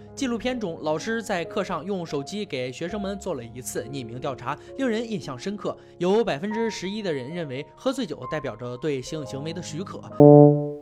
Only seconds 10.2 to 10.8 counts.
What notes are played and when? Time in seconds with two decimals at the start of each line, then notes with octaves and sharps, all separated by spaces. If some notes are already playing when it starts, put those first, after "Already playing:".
Already playing: D3